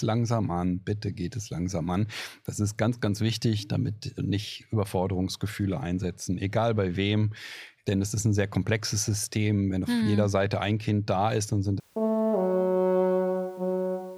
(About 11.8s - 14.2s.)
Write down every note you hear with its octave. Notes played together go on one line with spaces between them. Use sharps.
A3
F#3
F#3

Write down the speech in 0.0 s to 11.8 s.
langsam an. Bitte geht es langsam an. Das ist ganz, ganz wichtig, damit nicht Überforderungsgefühle einsetzen, egal bei wem. Denn es ist ein sehr komplexes System. Wenn auf mhm. jeder Seite ein Kind da ist, dann sind